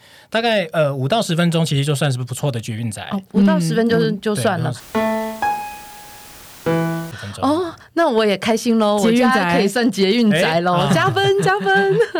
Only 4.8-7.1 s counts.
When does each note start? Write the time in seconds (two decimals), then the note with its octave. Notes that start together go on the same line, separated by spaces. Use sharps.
4.95 A3
5.42 G#5
6.66 E3